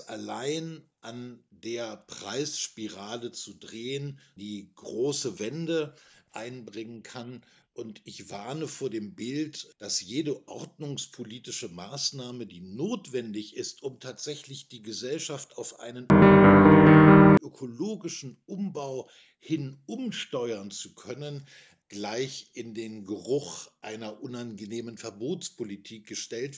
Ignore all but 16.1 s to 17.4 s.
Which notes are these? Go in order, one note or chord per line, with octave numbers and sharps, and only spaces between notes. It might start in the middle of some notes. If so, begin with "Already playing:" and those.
Already playing: G1 D#3 G3
G3
G2
D#3
D#3
G3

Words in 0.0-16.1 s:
allein an der Preisspirale zu drehen die große Wende einbringen kann. Und ich warne vor dem Bild, dass jede ordnungspolitische Maßnahme, die notwendig ist, um tatsächlich die Gesellschaft auf einen